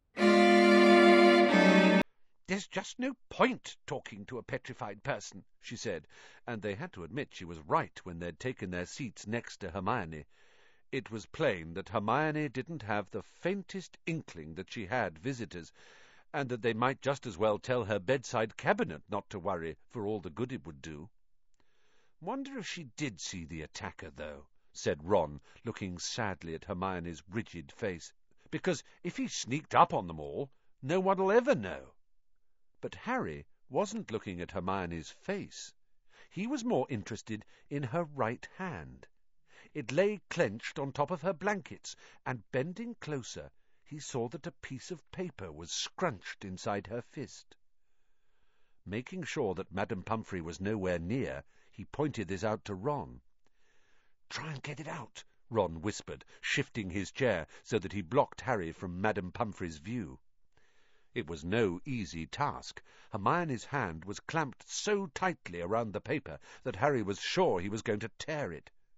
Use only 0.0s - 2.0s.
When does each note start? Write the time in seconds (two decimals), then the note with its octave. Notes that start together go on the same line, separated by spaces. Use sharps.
0.18 G#3 B3 F4 D5 F5
1.48 F#3 G3 A3 C#4 D#4 A4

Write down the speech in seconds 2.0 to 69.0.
There's just no point talking to a petrified person, she said, and they had to admit she was right when they'd taken their seats next to Hermione. It was plain that Hermione didn't have the faintest inkling that she had visitors, and that they might just as well tell her bedside cabinet not to worry for all the good it would do. Wonder if she did see the attacker, though, said Ron, looking sadly at Hermione's rigid face, because if he sneaked up on them all, no one'll ever know. But Harry wasn't looking at Hermione's face. He was more interested in her right hand. It lay clenched on top of her blankets, and bending closer, he saw that a piece of paper was scrunched inside her fist. Making sure that Madam Pomfrey was nowhere near, he pointed this out to Ron. Try and get it out, Ron whispered, shifting his chair so that he blocked Harry from Madam Pomfrey's view. It was no easy task. Hermione's hand was clamped so tightly around the paper that Harry was sure he was going to tear it.